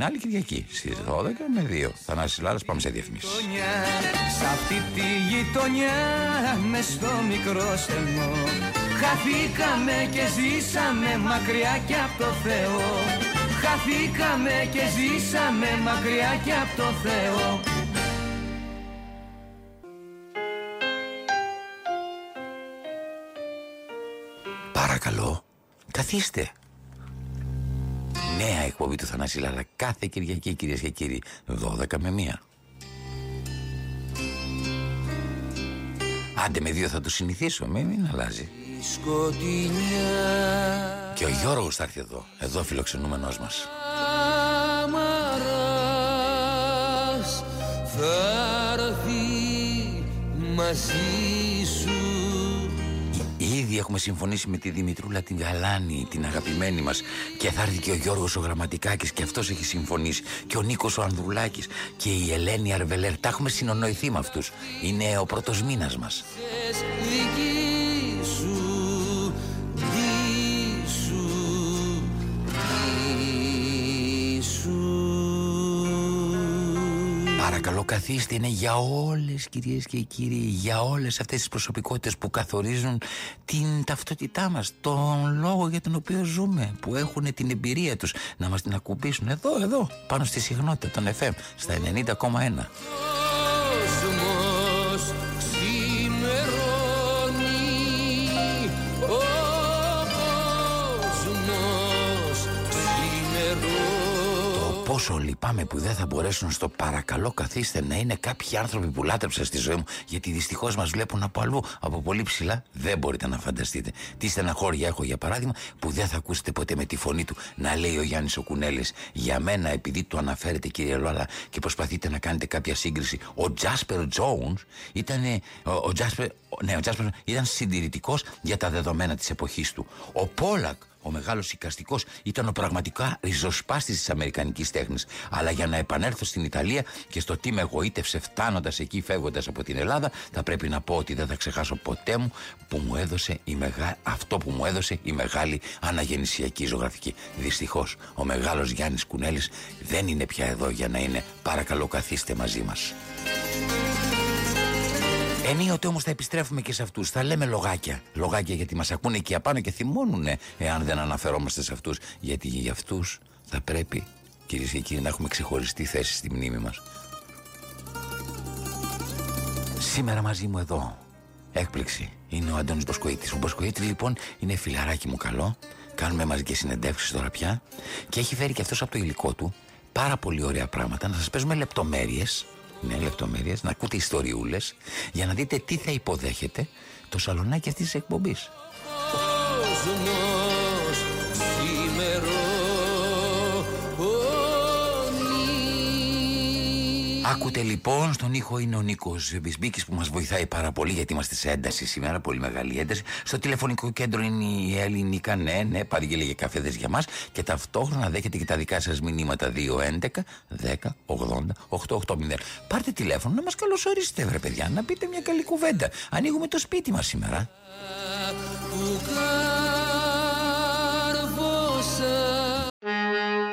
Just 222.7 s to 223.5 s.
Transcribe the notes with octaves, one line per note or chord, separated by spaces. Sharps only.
G#3
G#3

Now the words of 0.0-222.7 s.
άλλη Κυριακή στις 12 με 2. Θανάσης Λάρας πάμε σε διαφημίσεις. γειτονιά, Σ' αυτή τη γειτονιά με στο μικρό στενό Χαθήκαμε και ζήσαμε μακριά και από το Θεό Χαθήκαμε και ζήσαμε μακριά και από το Θεό Παρακαλώ, καθίστε. Νέα εκπομπή του Θανάση Λάρα κάθε Κυριακή κυρίες και κύριοι 12 με 1. Άντε με δύο θα το συνηθίσω, μην, μην αλλάζει. Σκοτεινιά Και ο Γιώργος θα έρθει εδώ, εδώ φιλοξενούμενος μας. αμαράς θα έρθει μαζί σου Ήδη έχουμε έχουμε συμφωνήσει με τη Δημητρούλα την Γαλάνη, την αγαπημένη μας. Και θα έρθει και ο Γιώργος ο Γραμματικάκης και αυτός έχει συμφωνήσει. Και ο Νίκος ο Ανδρουλάκης και η Ελένη Αρβελέρ. Τα έχουμε συνονοηθεί με αυτούς. Είναι ο πρώτος μήνας μας. Ξέρεις, δική σου, Παρακαλώ καθίστε είναι για όλες κυρίες και κύριοι Για όλες αυτές τις προσωπικότητες που καθορίζουν την ταυτότητά μας Τον λόγο για τον οποίο ζούμε Που έχουν την εμπειρία τους να μας την ακουμπήσουν Εδώ, εδώ, πάνω στη συχνότητα των FM Στα 90,1 Πόσο λυπάμαι που δεν θα μπορέσουν στο παρακαλώ καθίστε να είναι κάποιοι άνθρωποι που λάτρεψα στη ζωή μου γιατί δυστυχώς μας βλέπουν από αλλού, από πολύ ψηλά. Δεν μπορείτε να φανταστείτε. Τι στεναχώρια έχω για παράδειγμα που δεν θα ακούσετε ποτέ με τη φωνή του να λέει ο Γιάννης ο Κουνέλη. Για μένα, επειδή το αναφέρετε κύριε Λόλα και προσπαθείτε να κάνετε κάποια σύγκριση, ο Τζάσπερ Τζόουνς ήταν. Ο, ο Τζάσπερ, ναι, ο Τζάσπερ ήταν συντηρητικός για τα δεδομένα της εποχής του. Ο Πόλακ ο μεγάλος οικαστικός ήταν ο πραγματικά ριζοσπάστης της Αμερικανικής τέχνης. Αλλά για να επανέλθω στην Ιταλία και στο τι με εγωίτευσε φτάνοντας εκεί, φεύγοντας από την Ελλάδα, θα πρέπει να πω ότι δεν θα ξεχάσω ποτέ μου που μου έδωσε η μεγα... αυτό που μου έδωσε η μεγάλη αναγεννησιακή ζωγραφική. Δυστυχώς, ο μεγάλος Γιάννης Κουνέλης δεν είναι πια εδώ για να είναι. Παρακαλώ, καθίστε μαζί μας. Ενίοτε όμως θα επιστρέφουμε και σε αυτούς. Θα λέμε λογάκια. Λογάκια γιατί μας ακούνε εκεί απάνω και θυμώνουνε εάν δεν αναφερόμαστε σε αυτούς. Γιατί για αυτούς θα πρέπει, κυρίες και κύριοι, να έχουμε ξεχωριστή θέση στη μνήμη μας. Σήμερα μαζί μου εδώ, έκπληξη, είναι ο Αντώνης Μποσκοίτης. Ο Μποσκοίτης λοιπόν είναι φιλαράκι μου καλό. Κάνουμε μαζικές συνεντεύξεις τώρα πια. Και έχει φέρει και αυτός από το υλικό του πάρα πολύ ωραία πράγματα. Να σας παίζουμε λεπτομέρειες ναι, λεπτομέρειες, να ακούτε ιστοριούλες για να δείτε τι θα υποδέχεται το σαλονάκι αυτής της εκπομπής. Κόσμος ξημερώνει Άκουτε λοιπόν, στον ήχο είναι ο Νίκος Μπισμπίκης που μας βοηθάει πάρα πολύ γιατί είμαστε σε ένταση σήμερα, πολύ μεγάλη ένταση. Στο τηλεφωνικό κέντρο είναι η Ελληνικά, ναι, ναι, παρήγγειλε για καφέδε για μας και ταυτόχρονα δέχεται και τα δικά σας μηνύματα 211 10 80 880. Πάρτε τηλέφωνο να μας καλωσορίσετε, βρε παιδιά, να πείτε μια καλή κουβέντα. Ανοίγουμε το σπίτι μας σήμερα. που κάρβωσα